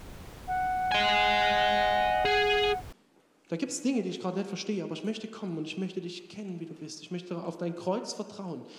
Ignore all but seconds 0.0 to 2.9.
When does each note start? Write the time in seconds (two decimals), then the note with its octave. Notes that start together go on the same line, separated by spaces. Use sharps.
0.48 F#5
0.92 D#5 G#5
2.25 G#4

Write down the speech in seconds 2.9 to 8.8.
da gibt es Dinge, die ich gerade nicht verstehe, aber ich möchte kommen und ich möchte dich kennen, wie du bist. Ich möchte auf dein Kreuz vertrauen,